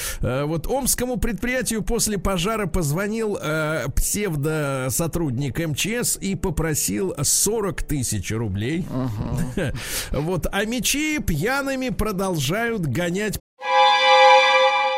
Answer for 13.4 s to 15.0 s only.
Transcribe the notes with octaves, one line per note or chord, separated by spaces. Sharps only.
C5 G#5 B5 D6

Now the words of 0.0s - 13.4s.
А, вот Омскому предприятию после пожара позвонил э, псевдосотрудник МЧС и попросил 40 тысяч рублей. Вот. А мечи пьяными продолжают гонять